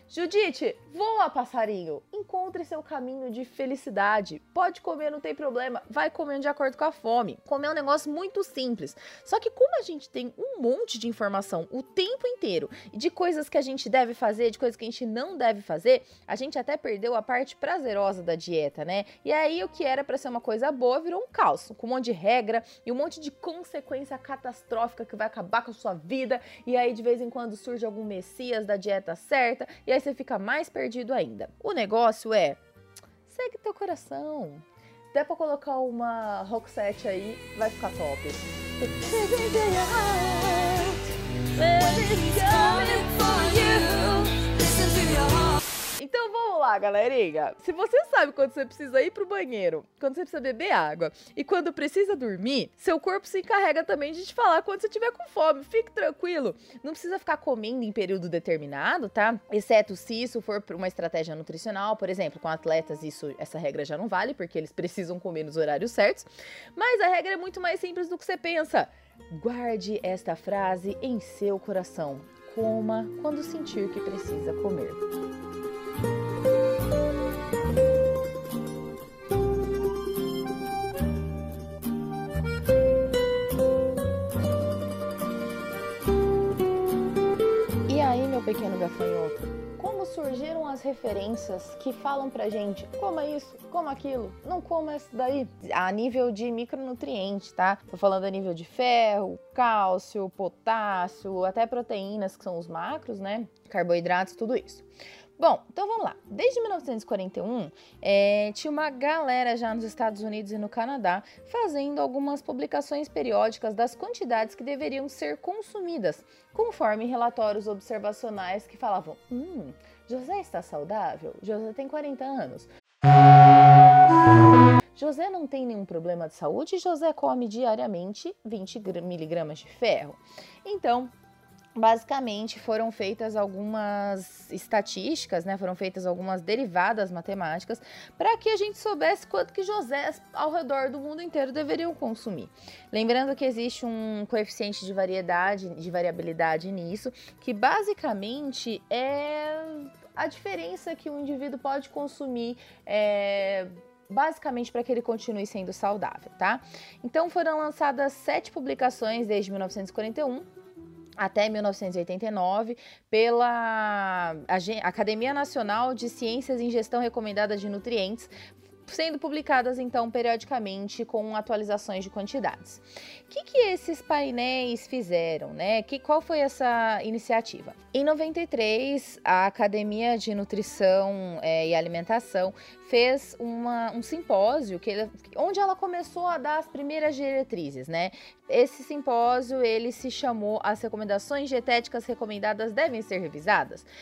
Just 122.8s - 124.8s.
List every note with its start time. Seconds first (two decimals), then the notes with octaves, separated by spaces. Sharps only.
123.04 C#3 F#5
124.07 E4
124.26 A#2
124.53 B3